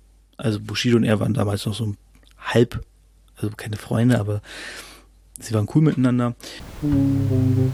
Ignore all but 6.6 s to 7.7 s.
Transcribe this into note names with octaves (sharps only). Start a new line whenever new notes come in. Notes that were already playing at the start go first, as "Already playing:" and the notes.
D3
G#2 C#3
C3
C3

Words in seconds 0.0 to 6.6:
Also Bushido und er waren damals noch so halb, also keine Freunde, aber sie waren cool miteinander.